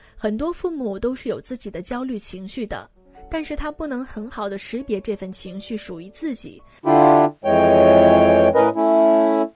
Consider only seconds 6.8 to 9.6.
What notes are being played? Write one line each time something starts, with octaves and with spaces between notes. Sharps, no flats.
D3 D4 E4 F4 G4
F2 E3 G#3 C#5 G5
A2 C#4 A#4 B4 D#5
A3 C#4 E4